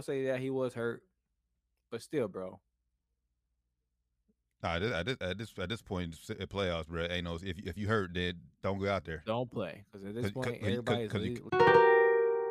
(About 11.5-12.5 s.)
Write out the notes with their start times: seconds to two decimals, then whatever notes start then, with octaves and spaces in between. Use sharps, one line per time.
11.52 F#4
11.60 A#4
11.67 G4
11.74 A#4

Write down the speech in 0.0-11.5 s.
say that he was hurt, but still, bro. Nah, at this, at this at this point in playoffs, bro, ain't no if you, if you hurt, then don't go out there Don't play because at this 'Cause- point, 'cause you- everybody is 'cause you- at least-